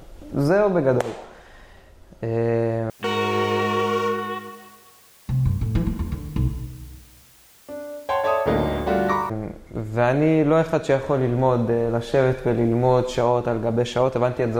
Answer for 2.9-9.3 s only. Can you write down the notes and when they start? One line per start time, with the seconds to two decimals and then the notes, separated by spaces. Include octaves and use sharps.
3.04 G#2 F#4 A#4
5.29 C3
5.45 F#2
5.61 A2
5.75 E3
5.86 A#3
5.99 E2
6.12 D3
6.36 B1
7.69 D4
8.09 C#5 F#5 G5 A5 C6
8.24 A4 C#5 D5 E5 A5 D#6
8.46 D1 G1 D3 A3 A#3 D#4
8.86 G3 A3 D4 F4 F#4
9.09 A#5 B5 C#6 D6 A#6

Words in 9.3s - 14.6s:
ואני לא אחד שיכול ללמוד, אה, לשבת וללמוד שעות על גבי שעות, הבנתי את זה